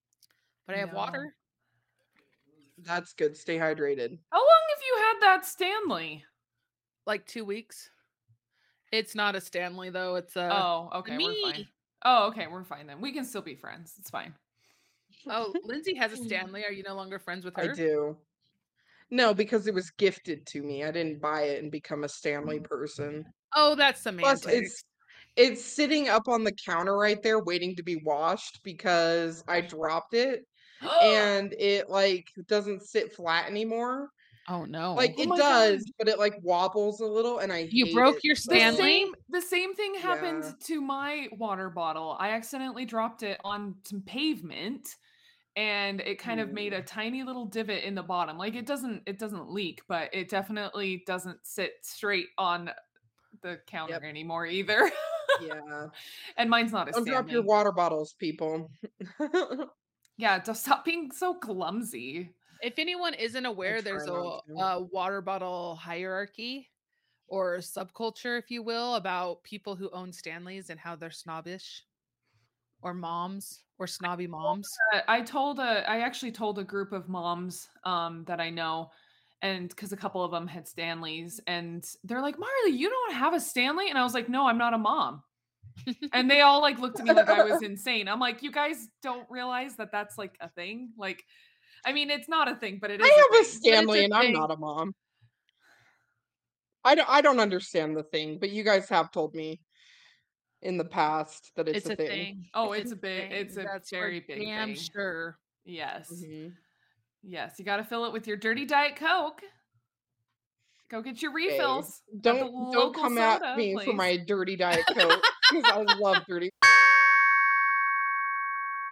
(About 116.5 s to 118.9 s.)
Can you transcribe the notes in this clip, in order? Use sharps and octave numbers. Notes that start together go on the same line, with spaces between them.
C#6 G6 G#6 A#6 C#7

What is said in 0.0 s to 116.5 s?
But I have No. water. That's good. Stay hydrated. How long have you had that Stanley? Like two weeks. It's not a Stanley though. It's a oh, okay, we're fine. Oh, okay, we're fine then. We can still be friends. It's fine. oh. Lindsey has a mm. Stanley. Are you no longer friends with her? I do. No, because it was gifted to me. I didn't buy it and become a Mm. Stanley person. Oh, that's amazing. Plus, it's it's sitting up on the counter right there, waiting to be washed because I dropped it and it like doesn't sit flat anymore. oh no. Like Oh it my does, but it like wobbles a little, and I you hate broke it your so the Stanley? same the same thing happened Yeah. to my water bottle. I accidentally dropped it on some pavement and it kind of made a tiny little divot in the bottom. Like it doesn't it doesn't leak, but it definitely doesn't sit straight on the counter Yep. anymore either. Yeah. and mine's not a Don't drop your water bottles, people. Yeah, just stop being so clumsy. If anyone isn't aware, try there's a, a water bottle hierarchy or subculture, if you will, about people who own Stanleys and how they're snobbish or moms or snobby moms. I told a I actually told a group of moms um that I know and because a couple of them had Stanleys and they're like, Marlee, you don't have a Stanley? And I was like, No, I'm not a mom. and they all like looked at me like I was insane. I'm like, you guys don't realize that that's like a thing? Like, I mean, it's not a thing, but it is. I have a thing. Stanley a and I'm not a mom. I don't I don't understand the thing, but you guys have told me in the past that it's, It's, a, thing. Oh, it's a big- thing. it's a That's very big Damn thing. sure. Yes. Mhm. Yes. You got to fill it with your dirty Diet Coke. Go get your refills. Don't don't come soda at me for my dirty diet coke because I love dirty